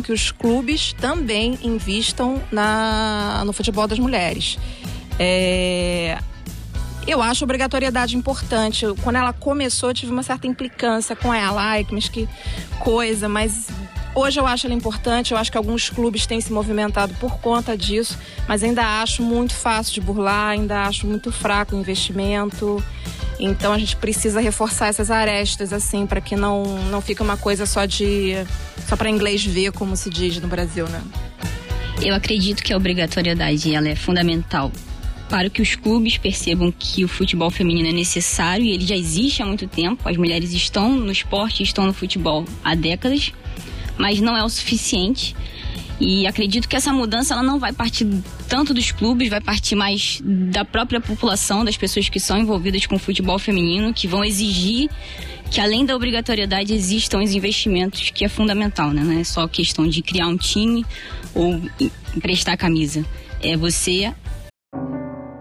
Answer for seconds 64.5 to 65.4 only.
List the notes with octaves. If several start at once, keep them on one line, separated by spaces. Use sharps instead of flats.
E2 C3 D#3 C#4
D4
C#4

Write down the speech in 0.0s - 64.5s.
que os clubes também invistam na, no futebol das mulheres. É, eu acho obrigatoriedade importante. Quando ela começou, eu tive uma certa implicância com ela. Ai, mas que coisa, mas Hoje eu acho ela importante, eu acho que alguns clubes têm se movimentado por conta disso, mas ainda acho muito fácil de burlar, ainda acho muito fraco o investimento. Então a gente precisa reforçar essas arestas assim para que não não fique uma coisa só de só para inglês ver, como se diz no Brasil, né? Eu acredito que a obrigatoriedade ela é fundamental para que os clubes percebam que o futebol feminino é necessário e ele já existe há muito tempo. As mulheres estão no esporte, estão no futebol há décadas mas não é o suficiente. E acredito que essa mudança ela não vai partir tanto dos clubes, vai partir mais da própria população, das pessoas que são envolvidas com o futebol feminino, que vão exigir que além da obrigatoriedade existam os investimentos, que é fundamental, né? Não é só questão de criar um time ou emprestar camisa. É você